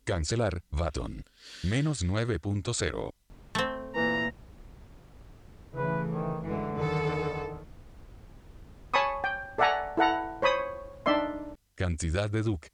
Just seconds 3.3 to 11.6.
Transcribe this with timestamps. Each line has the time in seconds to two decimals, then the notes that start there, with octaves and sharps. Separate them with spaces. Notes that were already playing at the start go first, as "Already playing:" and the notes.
3.55 A3 C4
3.96 A#2 E3 A#5
5.75 C#3 E3 A3 B4
6.11 D#3
6.43 F#2 D3 E3 G#3
6.75 E2 D#3 A4
8.94 C#5 G#5 A5 B5 C#6 D#6
9.24 G5
9.58 A4 D5 E5 F#5 G#5 A#5
9.97 E4 A4 F#5 A#5
10.42 C5 C#5 B5 D#6
11.06 D4 D#4 D5 E5 C6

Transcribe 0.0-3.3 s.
Cancelar. Button. Menos 9.0.